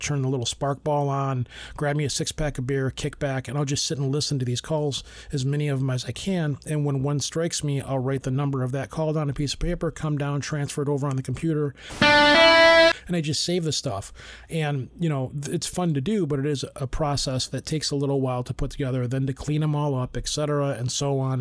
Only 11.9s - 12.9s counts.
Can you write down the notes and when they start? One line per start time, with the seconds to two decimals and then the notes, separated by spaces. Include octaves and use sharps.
12.02 D4
12.34 E4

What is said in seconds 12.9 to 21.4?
and I just save the stuff. And, you know, it's fun to do, but it is a process that takes a little while to put together, then to clean them all up, etc., and so on